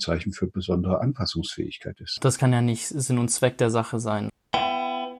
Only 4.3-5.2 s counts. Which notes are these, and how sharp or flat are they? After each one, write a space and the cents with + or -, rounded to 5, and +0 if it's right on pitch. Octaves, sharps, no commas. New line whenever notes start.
B3 +20 E4 +35 G5 +0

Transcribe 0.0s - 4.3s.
Zeichen für besondere Anpassungsfähigkeit ist. Das kann ja nicht Sinn und Zweck der Sache sein.